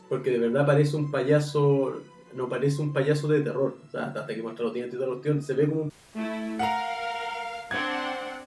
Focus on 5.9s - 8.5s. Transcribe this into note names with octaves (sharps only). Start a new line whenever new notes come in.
A3 E4
A#4 F5 F#5 A#5
C4 D4 F#5 G#6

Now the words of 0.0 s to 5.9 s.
Porque de verdad parece un payaso, no parece un payaso de terror. O sea, hasta que muestra los dientes y toda la cuestión, se ve como un